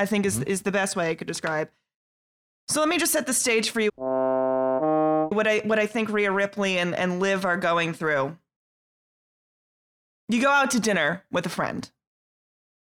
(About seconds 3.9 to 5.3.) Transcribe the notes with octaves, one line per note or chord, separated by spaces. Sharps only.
C3
D#3